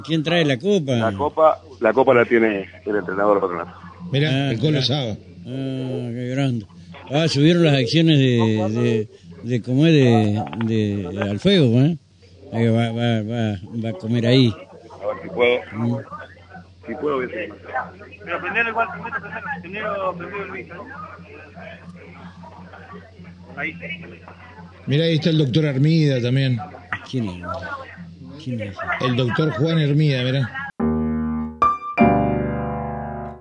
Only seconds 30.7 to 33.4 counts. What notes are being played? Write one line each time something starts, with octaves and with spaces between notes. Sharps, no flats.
D#2
D6
D2 B2 G3 D4 F5 D7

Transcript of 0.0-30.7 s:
¿Quién trae la copa? La copa, la copa la tiene el entrenador del patronato. Mira, ah, el Colo Saba. Ah, qué grande. Ah, subieron las acciones de, de, de ¿cómo es? De, de, al fuego, ¿eh? Va, va, va, va a comer ahí. A ver si puedo. Mm. Si puedo, voy a seguir. Pero igual, primero, primero el bicho. Ahí. Mira, ahí está el doctor Armida también. ¿Quién es? ¿Quién es? El doctor Juan Hermida, mira.